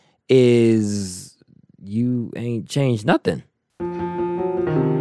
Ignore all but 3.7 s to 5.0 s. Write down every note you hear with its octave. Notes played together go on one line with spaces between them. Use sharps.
F3
F3
F3
F#3
F3
D#3
C3